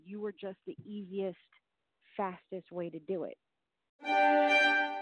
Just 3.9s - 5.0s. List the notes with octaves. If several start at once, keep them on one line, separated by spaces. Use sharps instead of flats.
D4 G4 G5
G5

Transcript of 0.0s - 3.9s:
You were just the easiest, fastest way to do it.